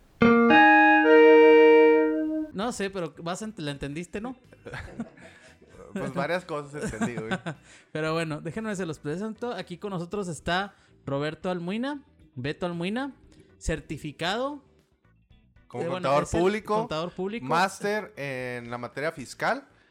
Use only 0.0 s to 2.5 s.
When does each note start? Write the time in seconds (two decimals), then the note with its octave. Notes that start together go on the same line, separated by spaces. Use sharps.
0.22 A#3
0.50 D#4 G#5
1.05 A#4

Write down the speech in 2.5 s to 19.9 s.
No sé, pero vas la entendiste, ¿no? pues varias cosas entendí, güey. pero bueno, déjenme se los presento. Aquí con nosotros está Roberto Almuina, Beto Almuina certificado. Como eh, contador, bueno, público, contador público. Máster en la materia fiscal